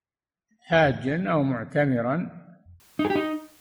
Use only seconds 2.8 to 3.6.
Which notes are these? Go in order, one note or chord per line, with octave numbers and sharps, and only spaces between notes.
D#4
G#4
G4
D#4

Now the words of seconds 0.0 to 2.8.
حاجا أو معتمرا